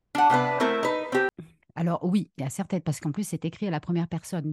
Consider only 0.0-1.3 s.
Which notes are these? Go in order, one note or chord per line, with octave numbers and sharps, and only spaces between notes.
D4 F#5
C3 B3 D4 B4
A3 C4 E4 A#4
D#4 B4
C4 G4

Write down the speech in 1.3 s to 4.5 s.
alors oui, il y a certaines, parce qu'en plus c'est écrit à la première personne